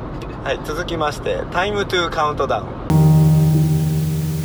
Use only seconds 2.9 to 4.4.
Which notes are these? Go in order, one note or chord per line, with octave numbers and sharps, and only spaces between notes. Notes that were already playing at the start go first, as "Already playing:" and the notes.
Already playing: F1 D#2 D#3
F1 D#2 D#3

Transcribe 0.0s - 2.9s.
はい続きまして「タイムトゥーカウントダウン」